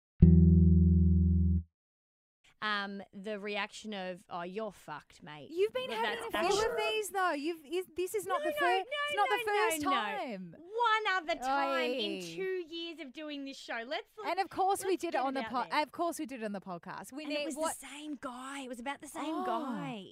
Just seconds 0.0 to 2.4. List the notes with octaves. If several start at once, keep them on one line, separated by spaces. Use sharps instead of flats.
E2 E3 F#3